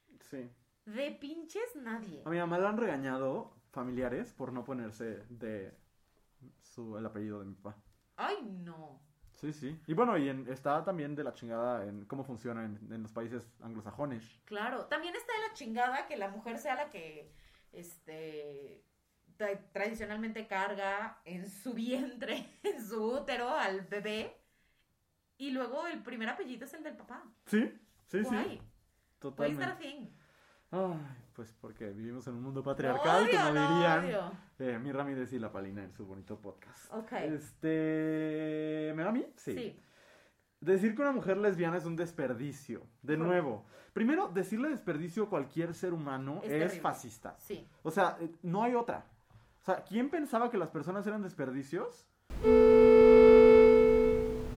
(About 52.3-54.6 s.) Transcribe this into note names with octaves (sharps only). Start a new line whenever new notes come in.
B3 A4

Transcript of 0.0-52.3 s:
Sí. De pinches nadie. A mi mamá la han regañado familiares por no ponerse de su, el apellido de mi papá. Ay, no. Sí, sí. Y bueno, y en- está también de la chingada en cómo funciona en, en los países anglosajones. Claro, también está de la chingada que la mujer sea la que, este, tra- tradicionalmente carga en su vientre, en su útero al bebé, y luego el primer apellido es el del papá. Sí, sí, Why? sí. Totalmente. Ay, pues porque vivimos en un mundo patriarcal, Obvio, como no, dirían eh, mi Ramírez y la Palina en su bonito podcast. Ok. Este. ¿Me va a mí? Sí. Decir que una mujer lesbiana es un desperdicio. De nuevo, primero, decirle desperdicio a cualquier ser humano Es fascista. Sí. O sea, eh, no hay otra. O sea, ¿quién pensaba que las personas eran desperdicios?